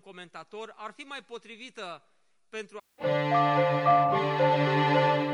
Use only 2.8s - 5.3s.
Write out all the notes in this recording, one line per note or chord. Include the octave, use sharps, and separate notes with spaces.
D3 D4 C5
F5 D6
C5
F5 D6
D3 D4 G4
C5 A5
G4
C5 A5